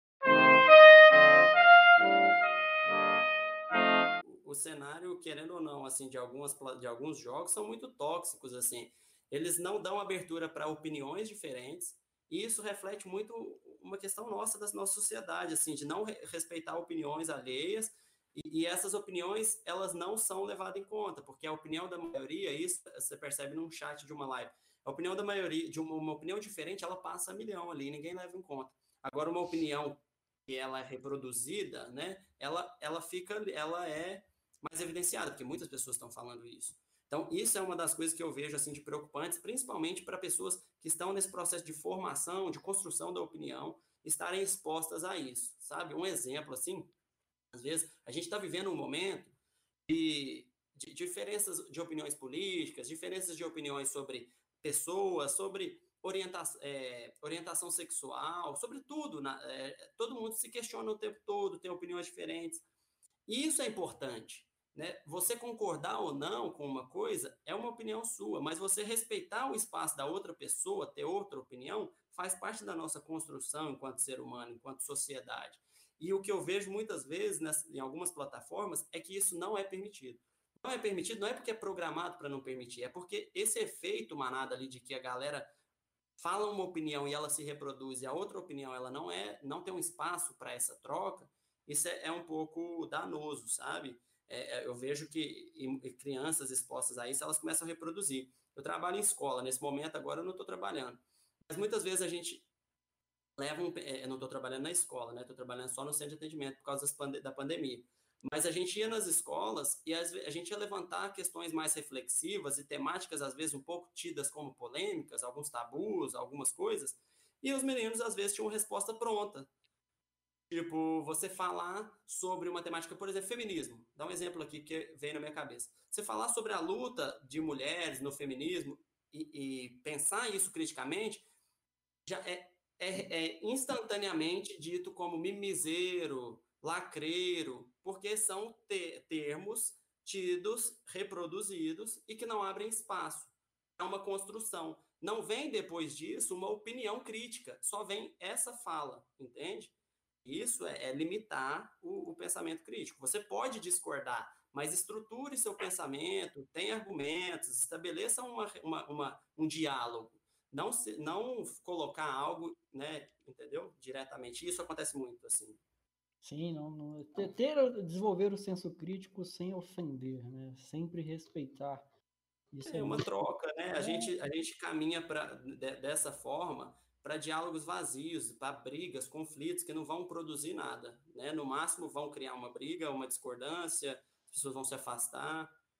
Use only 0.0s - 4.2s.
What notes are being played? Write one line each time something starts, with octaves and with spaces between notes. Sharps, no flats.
C3 D#3 A3 C4 C5
D#5
D3 F3 C4 D#5
F5
A2 G3 D4 F5
D#5
D3 G3 A#3 D4
F3 A3 C4 D#4 F5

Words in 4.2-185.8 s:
o cenário, querendo ou não, assim, de algumas de alguns jogos são muito tóxicos, assim. Eles não dão abertura para opiniões diferentes e isso reflete muito uma questão nossa da nossa sociedade, assim, de não respeitar opiniões alheias, e, e, essas opiniões, elas não são levadas em conta, porque a opinião da maioria, isso você percebe num chat de uma live, a opinião da maioria, de uma, uma opinião diferente, ela passa a milhão ali, ninguém leva em conta. Agora, uma opinião que ela é reproduzida, né, ela, ela fica, ela é mais evidenciada, porque muitas pessoas estão falando isso. Então, isso é uma das coisas que eu vejo assim de preocupantes, principalmente para pessoas que estão nesse processo de formação, de construção da opinião, estarem expostas a isso, sabe? Um exemplo assim, às vezes a gente está vivendo um momento de, de, diferenças de opiniões políticas, diferenças de opiniões sobre pessoas, sobre orientação, é, orientação sexual, sobre tudo. Na, é, todo mundo se questiona o tempo todo, tem opiniões diferentes. E isso é importante. Né? Você concordar ou não com uma coisa é uma opinião sua, mas você respeitar o espaço da outra pessoa, ter outra opinião, faz parte da nossa construção enquanto ser humano, enquanto sociedade. E o que eu vejo muitas vezes nas, em algumas plataformas é que isso não é permitido. Não é permitido, não é porque é programado para não permitir, é porque esse efeito manada ali de que a galera fala uma opinião e ela se reproduz e a outra opinião ela não é, não tem um espaço para essa troca, isso é, é um pouco danoso, sabe? É, é, eu vejo que crianças expostas a isso, elas começam a reproduzir. Eu trabalho em escola, nesse momento agora eu não estou trabalhando. Mas muitas vezes a gente leva um... É, eu não estou trabalhando na escola, né? Estou trabalhando só no centro de atendimento por causa da pandemia. Mas a gente ia nas escolas e a gente ia levantar questões mais reflexivas e temáticas, às vezes, um pouco tidas como polêmicas, alguns tabus, algumas coisas, e os meninos, às vezes, tinham resposta pronta. Tipo, você falar sobre uma temática, por exemplo, feminismo. Dá um exemplo aqui que veio na minha cabeça. Você falar sobre a luta de mulheres no feminismo e, e pensar isso criticamente, já é, é, é, instantaneamente dito como mimiseiro, lacreiro, porque são te termos tidos, reproduzidos e que não abrem espaço. é uma construção. Não vem depois disso uma opinião crítica, só vem essa fala, entende? Isso é, é limitar o, o, pensamento crítico. Você pode discordar, mas estruture seu pensamento, tenha argumentos, estabeleça uma, uma, uma, um diálogo. Não, se, não colocar algo, né, entendeu? Diretamente. Isso acontece muito, assim. Sim, não, não ter, desenvolver o senso crítico sem ofender, né? Sempre respeitar isso é, é uma muito... troca, né? A, é. gente, a gente caminha pra, de, dessa forma para diálogos vazios, para brigas, conflitos que não vão produzir nada, né? No máximo vão criar uma briga, uma discordância, as pessoas vão se afastar.